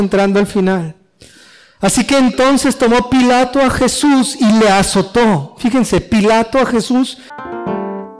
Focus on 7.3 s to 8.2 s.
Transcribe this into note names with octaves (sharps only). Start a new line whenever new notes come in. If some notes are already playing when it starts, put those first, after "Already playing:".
Already playing: D4
C4
F4
A#3
G3 A3